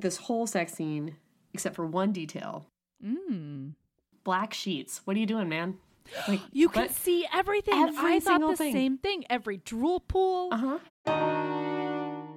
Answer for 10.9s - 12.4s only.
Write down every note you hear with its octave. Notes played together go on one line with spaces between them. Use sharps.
D#3 D4 F#4 D#5 A5 A#5 C#6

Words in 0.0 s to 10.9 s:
this whole sex scene except for one detail. mm. Black sheets. What are you doing, man? Like You can see everything. Every I thought the thing. same thing. Every drool pool, Uh-huh.